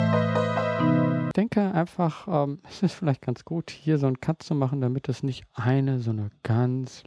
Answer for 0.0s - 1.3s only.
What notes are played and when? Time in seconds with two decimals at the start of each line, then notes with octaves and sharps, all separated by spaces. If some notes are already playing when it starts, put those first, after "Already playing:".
Already playing: A2 E3 A3 C5 D#5 E5
0.13 B4 D#5
0.35 B4 D#5
0.56 C5 E5
0.78 C3 E3 B3 D#4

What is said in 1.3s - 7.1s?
denke einfach, ähm, es ist vielleicht ganz gut, hier so einen Cut zu machen, damit es nicht eine so eine ganz